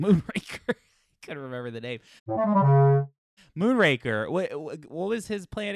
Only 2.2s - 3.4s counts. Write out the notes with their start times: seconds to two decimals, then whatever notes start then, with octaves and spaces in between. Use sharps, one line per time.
2.28 A2
2.37 A3
2.46 G#3
2.54 G3
2.63 C#3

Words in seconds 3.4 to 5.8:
Moonraker. What, what was his plan?